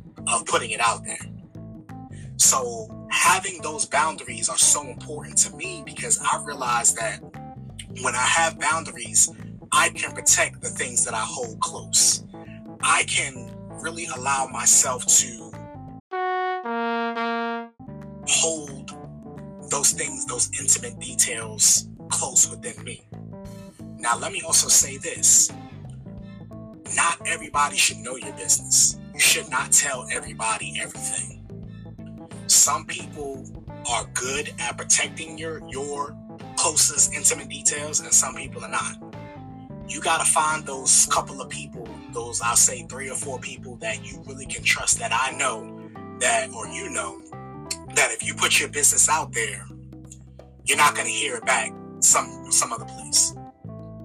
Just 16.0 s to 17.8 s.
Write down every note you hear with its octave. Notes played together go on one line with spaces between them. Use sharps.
F#4
A#3
A#3